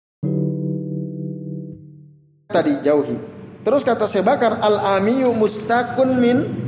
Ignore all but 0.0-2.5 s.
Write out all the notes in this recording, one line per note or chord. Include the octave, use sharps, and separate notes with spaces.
D3 F#3 D#4 E4 G4 B4